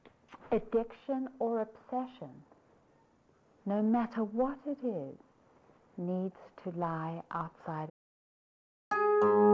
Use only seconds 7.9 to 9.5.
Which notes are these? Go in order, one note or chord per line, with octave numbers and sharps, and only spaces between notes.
G#4
G#2